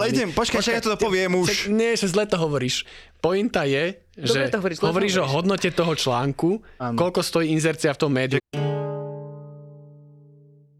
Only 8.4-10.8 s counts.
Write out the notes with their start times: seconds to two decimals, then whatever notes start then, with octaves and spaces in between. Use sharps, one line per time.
8.53 D3 G#3